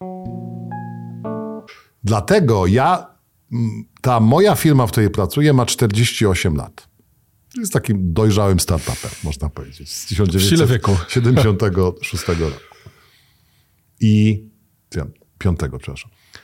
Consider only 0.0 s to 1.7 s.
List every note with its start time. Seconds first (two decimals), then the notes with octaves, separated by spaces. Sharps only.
0.01 F#3
0.25 A#2 F3
0.71 G#5
1.25 A3 D4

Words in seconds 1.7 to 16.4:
dlatego ja, ta moja firma, w której pracuję, ma 48 lat. Jest takim dojrzałym startupem, można powiedzieć. Z sile wieku. 1976 roku. I piątego, przepraszam.